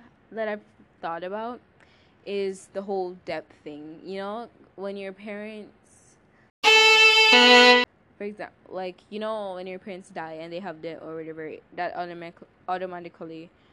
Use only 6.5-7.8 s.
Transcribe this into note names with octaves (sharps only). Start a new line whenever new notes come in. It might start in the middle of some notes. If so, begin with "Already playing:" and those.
A4
B3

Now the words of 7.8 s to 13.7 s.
for example like you know when your parents die and they have debt or whatever that automatic automatically